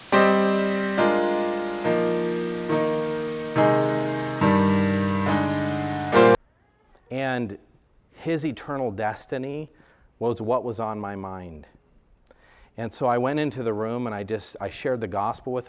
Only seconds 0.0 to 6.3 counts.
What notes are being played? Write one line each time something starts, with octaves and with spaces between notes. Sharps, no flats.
G3 C4 G4 C5 D#5
G#3 D4 F4 A#4
F3 A#3 D#4
D#3 A#3 D#4
C3 D#3 G#3 D#4 G#4
G2 D#3 G3
D3 G#3 D#4
A#2 G3 A#3 F4 C5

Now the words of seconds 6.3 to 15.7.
And his eternal destiny was what was on my mind. And so I went into the room and I just I shared the gospel with